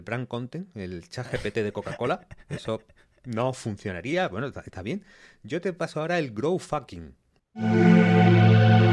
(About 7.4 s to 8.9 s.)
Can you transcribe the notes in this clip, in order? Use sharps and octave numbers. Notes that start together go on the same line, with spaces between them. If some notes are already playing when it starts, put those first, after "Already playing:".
A2 F3 A3 F#5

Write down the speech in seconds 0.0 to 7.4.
brand content, el chat GPT de Coca-Cola. Eso no funcionaría. Bueno, está, está, bien. Yo te paso ahora el grow fucking.